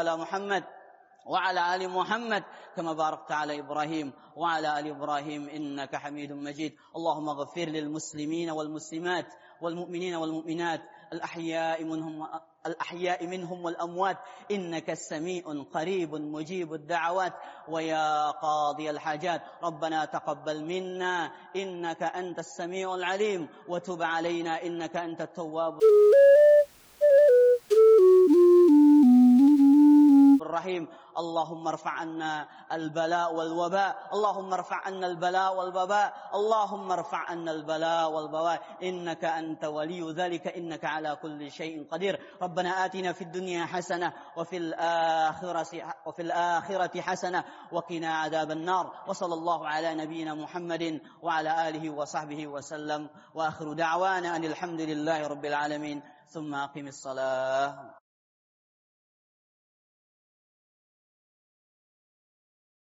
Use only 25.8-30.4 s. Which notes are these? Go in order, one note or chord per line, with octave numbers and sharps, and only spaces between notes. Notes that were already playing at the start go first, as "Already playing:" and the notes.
A4
G#4
C#5
D5
D5
C#5
D5
B4
G#4
A4
F#4
D4
F4
D4
B3
C#4
D4
C#4
D4
C#4